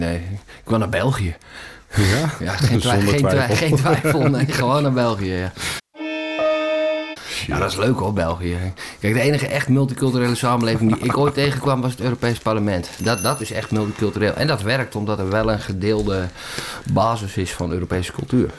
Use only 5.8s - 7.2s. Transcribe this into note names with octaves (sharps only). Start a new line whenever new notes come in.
D#4 A4
D#5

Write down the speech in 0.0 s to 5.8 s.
Nee. Ik wil naar België. Ja, Ja, geen, twi- Zonder geen, twi- twijfel. geen twijfel. Nee, gewoon naar België. Ja.